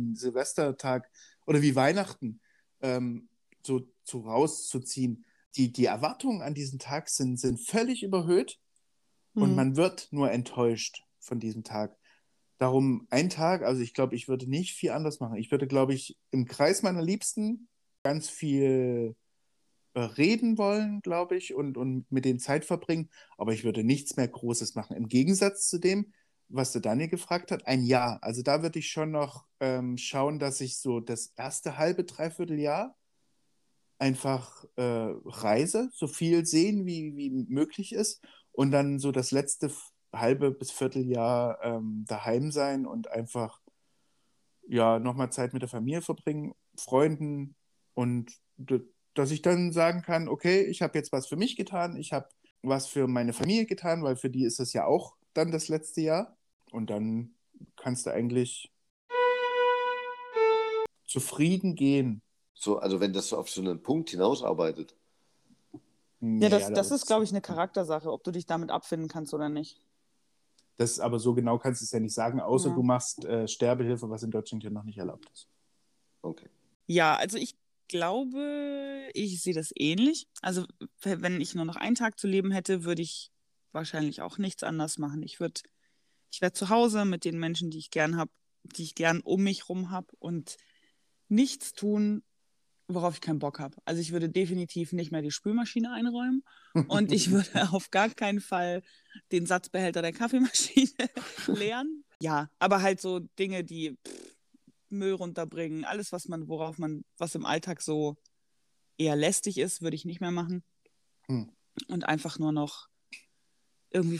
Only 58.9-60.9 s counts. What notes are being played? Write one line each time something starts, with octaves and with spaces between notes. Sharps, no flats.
B4
B4
A4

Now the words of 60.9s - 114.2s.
zufrieden gehen. So, also wenn das so auf so einen Punkt hinausarbeitet. Ja, das, Ja, das ist, glaube ich, eine Charaktersache, ob du dich damit abfinden kannst oder nicht. Das, aber so genau kannst du es ja nicht sagen, außer Ja. du machst äh, Sterbehilfe, was in Deutschland ja noch nicht erlaubt ist. Okay. Ja, also ich glaube, ich sehe das ähnlich. Also wenn ich nur noch einen Tag zu leben hätte, würde ich wahrscheinlich auch nichts anders machen. Ich würde, ich wäre zu Hause mit den Menschen, die ich gern habe, die ich gern um mich rum habe und nichts tun, worauf ich keinen Bock habe. Also ich würde definitiv nicht mehr die Spülmaschine einräumen und ich würde auf gar keinen Fall den Satzbehälter der Kaffeemaschine leeren. Ja, aber halt so Dinge, die pff, Müll runterbringen, alles, was man, worauf man, was im Alltag so eher lästig ist, würde ich nicht mehr machen. Hm. Und einfach nur noch irgendwie